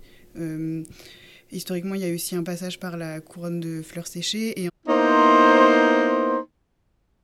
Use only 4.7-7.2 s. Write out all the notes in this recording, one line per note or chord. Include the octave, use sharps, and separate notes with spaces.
A#3 B3 D#4 E4 C5